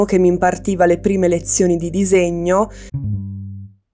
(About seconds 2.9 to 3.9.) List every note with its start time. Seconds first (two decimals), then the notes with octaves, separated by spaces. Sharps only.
2.94 C#3
3.04 G#2
3.13 G2